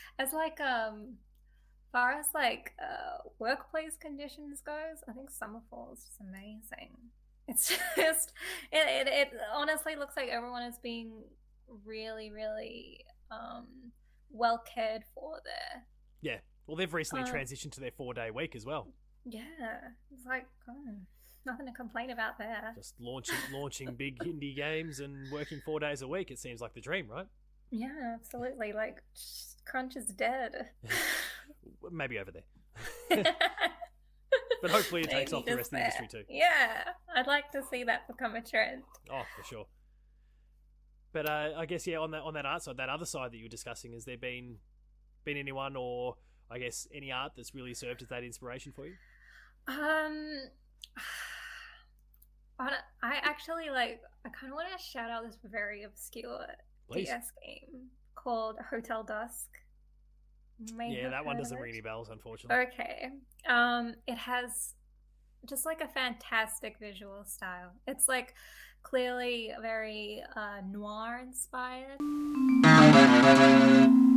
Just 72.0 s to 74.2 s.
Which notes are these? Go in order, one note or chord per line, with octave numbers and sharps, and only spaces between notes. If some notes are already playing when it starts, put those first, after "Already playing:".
Already playing: D4
C4
A#3
D#3 A3
D3 A#3
C3 C4
A#2
C3
C3
A#3
C4